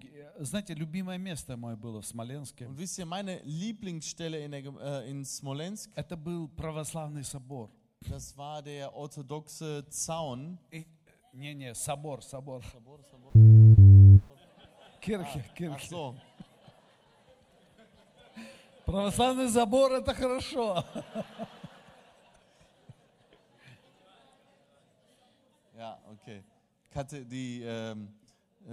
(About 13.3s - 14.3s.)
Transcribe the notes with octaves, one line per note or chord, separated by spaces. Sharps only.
A2
G2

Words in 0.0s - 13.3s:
э, знаете, любимое место мое было в Смоленске. Und wisst ihr, meine Lieblingsstelle in, der, äh, in Smolensk, Это был православный собор. das war der orthodoxe Zaun. И- Не-не, собор, собор.